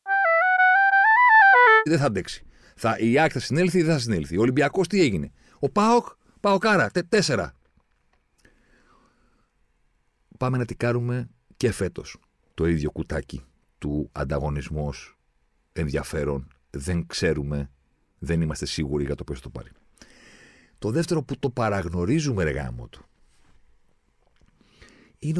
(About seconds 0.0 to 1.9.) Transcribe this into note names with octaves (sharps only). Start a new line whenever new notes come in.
G5
E5
F#5
F#5
G5
G5
A5
B5
A5
G5
B4
A4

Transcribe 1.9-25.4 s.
ή δεν θα αντέξει. Θα, η Άκη θα συνέλθει ή δεν θα συνέλθει. Ο Ολυμπιακός τι έγινε; Ο Πάοκ, Πάοκάρα, τε, τέσσερα. Πάμε να τικάρουμε και φέτος το ίδιο κουτάκι του ανταγωνισμό ενδιαφέρον. Δεν ξέρουμε, δεν είμαστε σίγουροι για το ποιος θα το πάρει. Το δεύτερο που το παραγνωρίζουμε, ρε γάμο του, είναι